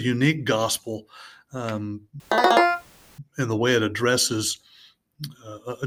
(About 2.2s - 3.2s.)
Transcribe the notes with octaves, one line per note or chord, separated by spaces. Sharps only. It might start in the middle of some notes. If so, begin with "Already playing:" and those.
A3
B3
F#4
A#3
F4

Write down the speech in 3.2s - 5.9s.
in the way it addresses uh, uh,